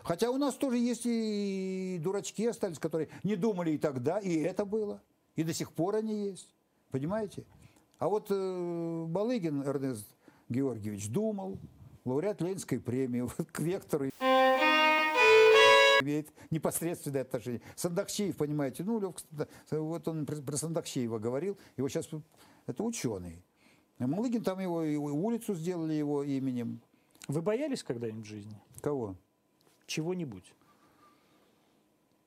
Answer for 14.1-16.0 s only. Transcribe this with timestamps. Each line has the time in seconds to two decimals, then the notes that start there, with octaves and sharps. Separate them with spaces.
14.22 C4
14.57 D#4
15.15 A4 B4
15.53 C#5 B5